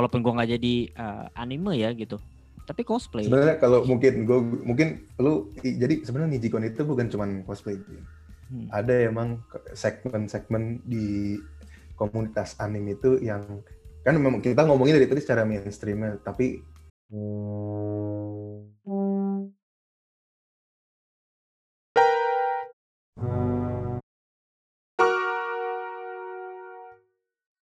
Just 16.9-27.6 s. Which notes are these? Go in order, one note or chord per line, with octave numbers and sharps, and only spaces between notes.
G#2
G3
A#4 B4 G5 A#5
G1 B2
F#4 A#4 C#6 D6 F6 F#6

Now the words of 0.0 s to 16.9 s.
Walaupun gue nggak jadi uh, anime ya gitu. Tapi cosplay. Sebenarnya kalau mungkin gue mungkin lu jadi sebenarnya Nijikon itu bukan cuma cosplay. Hmm. Ada emang segmen-segmen di komunitas anime itu yang kan memang kita ngomongin dari tadi secara mainstream tapi